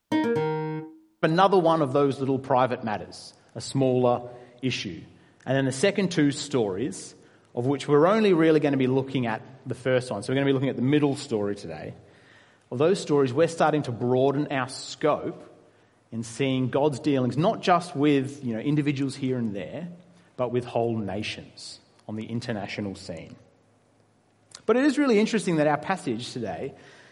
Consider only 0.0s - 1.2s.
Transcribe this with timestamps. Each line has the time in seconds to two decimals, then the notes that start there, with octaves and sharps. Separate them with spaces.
0.12 D#4
0.24 A#3
0.36 D#3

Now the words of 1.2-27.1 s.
another one of those little private matters, a smaller issue. And then the second two stories, of which we're only really going to be looking at the first one. So we're going to be looking at the middle story today. Of those stories, we're starting to broaden our scope in seeing God's dealings, not just with you know, individuals here and there, but with whole nations on the international scene. But it is really interesting that our passage today,